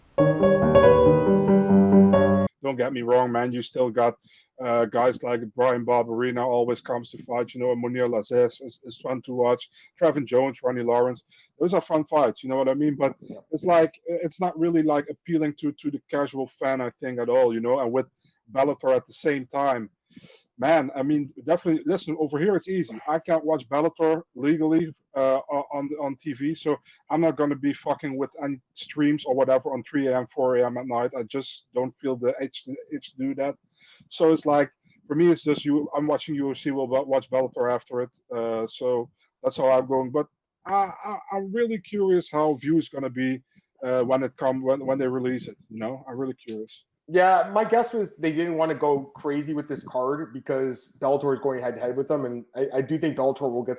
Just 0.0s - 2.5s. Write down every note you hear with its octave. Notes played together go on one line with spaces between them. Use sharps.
D#3 C#5
G3 C#5
D#2
C#5
D#2 B4
D#3
G3
G3
G2
G3
G2 C#5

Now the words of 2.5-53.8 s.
Don't get me wrong, man. You still got uh, guys like Bryan Barberena always comes to fight. You know, and Mounir Lazzez is, is fun to watch. Trevin Jones, Ronnie Lawrence, those are fun fights. You know what I mean? But it's like it's not really like appealing to to the casual fan, I think, at all. You know, and with Bellator at the same time, man, I mean, definitely. Listen, over here it's easy. I can't watch Bellator legally uh, on on TV, so I'm not going to be fucking with any streams or whatever on 3 a.m., 4 a.m. at night. I just don't feel the itch to, itch to do that. So it's like for me, it's just you. I'm watching UFC. We'll watch Bellator after it. Uh, so that's how I'm going. But I, am really curious how view is going to be uh, when it come when when they release it. You know, I'm really curious. Yeah, my guess was they didn't want to go crazy with this card because Bellator is going head to head with them, and I, I, do think Bellator will get